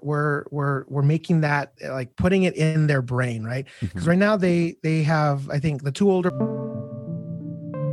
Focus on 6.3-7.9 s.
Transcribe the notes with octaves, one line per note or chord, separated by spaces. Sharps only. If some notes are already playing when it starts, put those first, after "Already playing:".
Already playing: C3 D5
A3
A2
E3
D4
D3 C5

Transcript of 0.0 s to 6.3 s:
we're we're we're making that like putting it in their brain, right? Because mm-hmm. right now they they have I think the two older